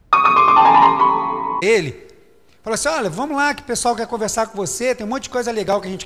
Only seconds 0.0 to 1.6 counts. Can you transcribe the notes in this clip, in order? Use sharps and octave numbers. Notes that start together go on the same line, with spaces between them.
C#6 D#6
C#6 D#6
C6 D6
C6 D6
G5 A5
G#5 A#5
A5 B5
A#5 C6
B5 C#6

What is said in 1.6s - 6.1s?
ele, Falou assim: olha, vamos lá que o pessoal quer conversar com você, tem um monte de coisa legal que a gente